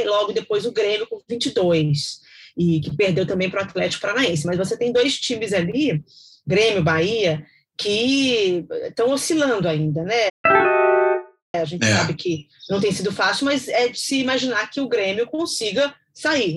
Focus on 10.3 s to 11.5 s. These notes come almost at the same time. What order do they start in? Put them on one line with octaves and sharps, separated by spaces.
E5 G4 A4 F#4 D#5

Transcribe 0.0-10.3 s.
E logo depois o Grêmio com 22, e que perdeu também para o Atlético Paranaense. Mas você tem dois times ali, Grêmio, Bahia, que estão oscilando ainda, né?